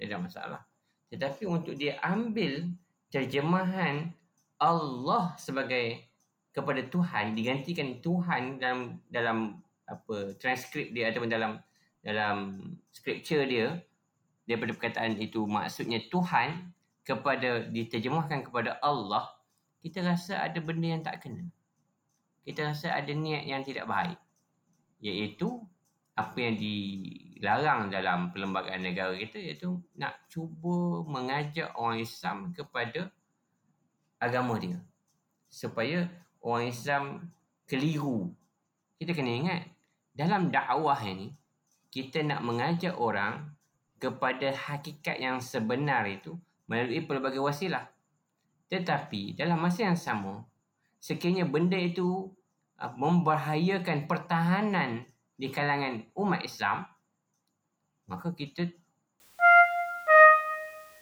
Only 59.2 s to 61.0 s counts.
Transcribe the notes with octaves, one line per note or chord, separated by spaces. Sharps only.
F5
D#5